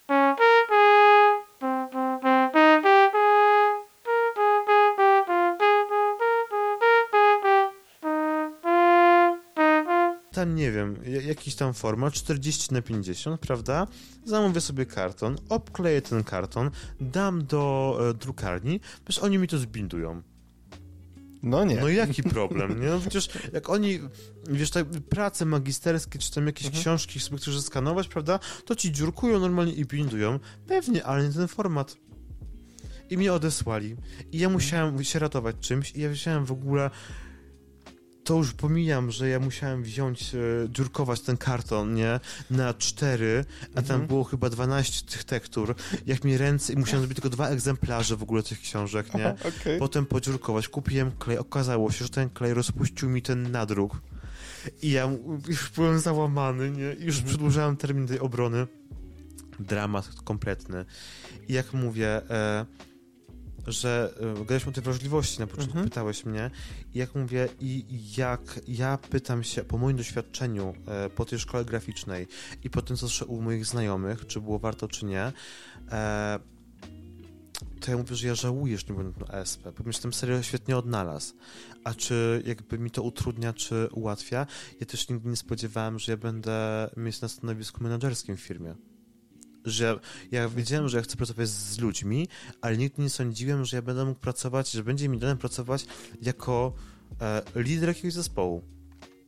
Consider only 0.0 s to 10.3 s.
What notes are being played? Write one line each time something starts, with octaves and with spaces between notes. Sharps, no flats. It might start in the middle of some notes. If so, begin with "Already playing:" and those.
C#4
A#4
G#4
C4
C4
C4
D#4
G4
G#4
A#4
G#4
G#4
G4
F4
G#4
G#4
A#4
G#4
A#4
G#4
G4
D#4
F4
D#4
F4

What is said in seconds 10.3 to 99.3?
tam nie wiem, jakiś tam format 40 na 50, prawda? Zamówię sobie karton, obkleję ten karton, dam do e, drukarni, przecież oni mi to zbindują. No nie. No jaki problem, nie? No przecież jak oni, wiesz, te prace magisterskie, czy tam jakieś mhm. książki sobie chcesz skanować, prawda, to ci dziurkują normalnie i bindują. Pewnie, ale nie ten format. I mnie odesłali. I ja musiałem się ratować czymś i ja musiałem w ogóle to już pomijam, że ja musiałem wziąć, e, dziurkować ten karton, nie, na cztery, a tam mhm. było chyba 12 tych tektur, jak mi ręce, i musiałem zrobić tylko dwa egzemplarze w ogóle tych książek, nie, Aha, okay. potem podziurkować, kupiłem klej, okazało się, że ten klej rozpuścił mi ten nadruk. I ja już byłem załamany, nie, I już mhm. przedłużałem termin tej obrony, dramat kompletny. I jak mówię, e, że y, gadaliśmy o tej wrażliwości na początku, mhm. pytałeś mnie i jak mówię, i jak ja pytam się po moim doświadczeniu e, po tej szkole graficznej i po tym, co słyszę u moich znajomych, czy było warto, czy nie, e, to ja mówię, że ja żałuję, że nie byłem na ESP, bo bym się tam serio świetnie odnalazł. A czy jakby mi to utrudnia, czy ułatwia? Ja też nigdy nie spodziewałem, że ja będę mieć na stanowisku menedżerskim w firmie że ja wiedziałem, że ja chcę pracować z ludźmi, ale nigdy nie sądziłem, że ja będę mógł pracować, że będzie mi dane pracować jako e, lider jakiegoś zespołu.